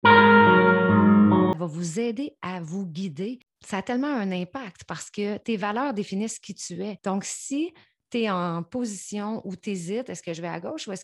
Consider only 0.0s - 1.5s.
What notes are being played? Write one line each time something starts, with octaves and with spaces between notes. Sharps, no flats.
G#2 A#4
F#3
G#2
F#3